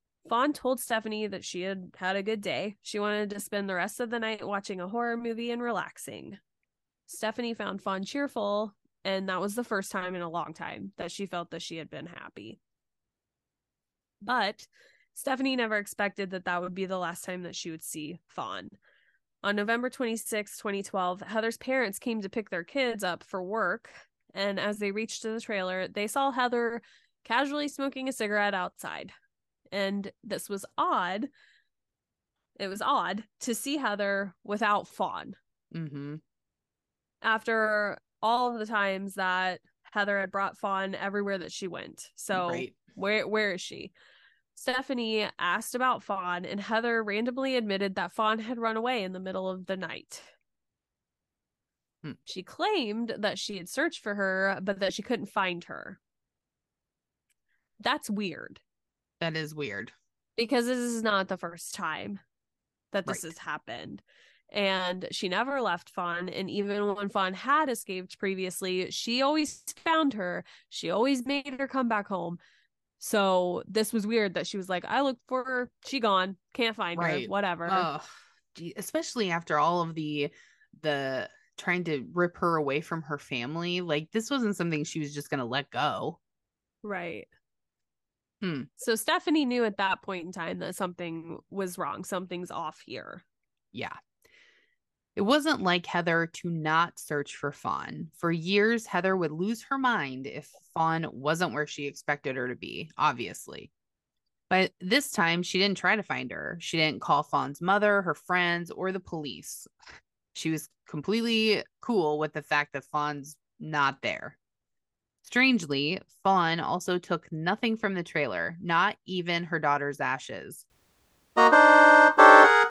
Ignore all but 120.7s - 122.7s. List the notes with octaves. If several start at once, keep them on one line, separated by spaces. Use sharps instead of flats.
A#3 F#4 D#5 A#5
D4 D#4 C5
D4 D#4 G4 A4 C5 C#5
G#4 A#4 F#5